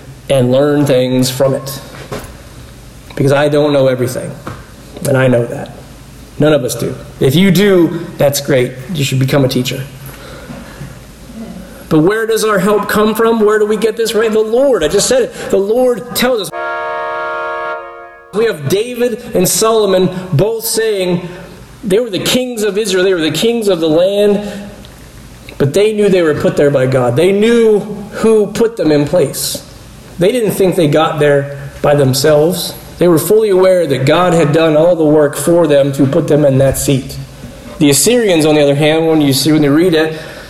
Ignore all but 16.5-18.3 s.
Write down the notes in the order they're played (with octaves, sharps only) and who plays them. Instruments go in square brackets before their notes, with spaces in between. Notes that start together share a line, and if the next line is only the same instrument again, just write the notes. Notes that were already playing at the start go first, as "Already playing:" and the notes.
[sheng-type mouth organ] F4 A#4 C#5 D#5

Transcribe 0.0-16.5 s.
and learn things from it. Because I don't know everything. And I know that. None of us do. If you do, that's great. You should become a teacher. But where does our help come from? Where do we get this right? The Lord. I just said it. The Lord tells us.